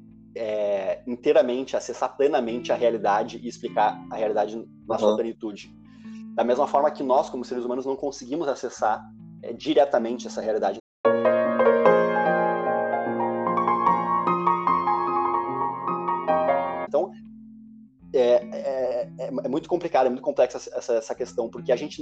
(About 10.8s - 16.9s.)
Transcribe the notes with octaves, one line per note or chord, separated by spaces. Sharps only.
A#2 A#4 C#5
C5 D#5
A#2
C5
A#4 C#5
F3 G#4 C5
G#5
F3 D#5 G5
A#2 D#5 G5
F5 G#5
A#2
G5 A#5
F3 C6
C#6
G#5 C6
F3 A#5 C#6
F3 C6 D#6
A#5 C#6
F2 C6 D#6
G#5 C6
F2 D#6
C#6
C6 D#6
A#5 C#6
C3
A#5 C#6
F3 C6 D#6
A#5 C#6
F2 D#5 G5
C#5 F5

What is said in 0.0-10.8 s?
é, inteiramente, acessar plenamente a realidade e explicar a realidade na uhum. sua plenitude. Da mesma forma que nós, como seres humanos, não conseguimos acessar é, diretamente essa realidade.